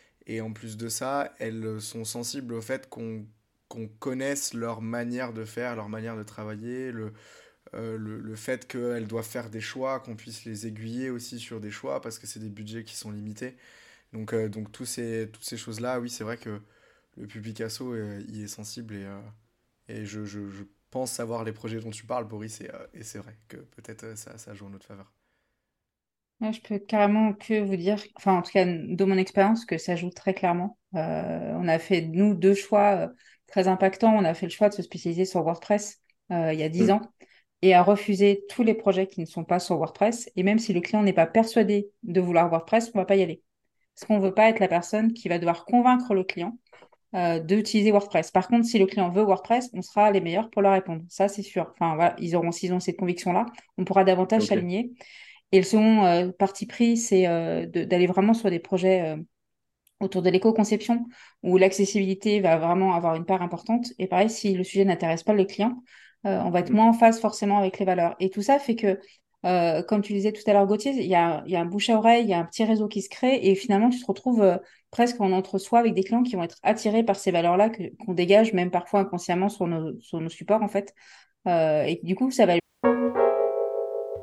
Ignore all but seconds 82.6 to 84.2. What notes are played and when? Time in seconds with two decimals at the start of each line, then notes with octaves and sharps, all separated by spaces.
82.84 B3 A#4 C#5
83.15 G4 G#4 A#4 C5 C#5 E5